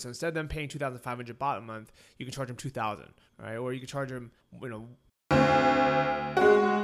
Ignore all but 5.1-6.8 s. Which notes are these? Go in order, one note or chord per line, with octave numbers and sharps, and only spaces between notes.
D2 C4
G#3 F#4